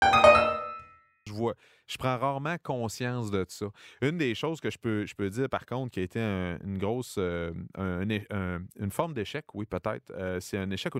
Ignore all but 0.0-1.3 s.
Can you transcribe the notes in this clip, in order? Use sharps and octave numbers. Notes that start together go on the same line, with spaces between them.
G5
D#6
D#5
E6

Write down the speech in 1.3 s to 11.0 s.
Je vois, je prends rarement conscience de ça. Une des choses que je peux, je peux dire, par contre, qui a été un- une grosse, euh, un- un- une forme d'échec, oui, peut-être, euh, c'est un échec au